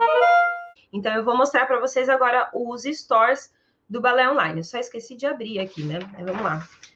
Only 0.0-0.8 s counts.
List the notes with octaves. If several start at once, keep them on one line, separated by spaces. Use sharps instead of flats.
A#4
D#5
B4
F5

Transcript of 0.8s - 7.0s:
Então eu vou mostrar para vocês agora os stories do balé online. Eu só esqueci de abrir aqui, né? Mas vamos lá.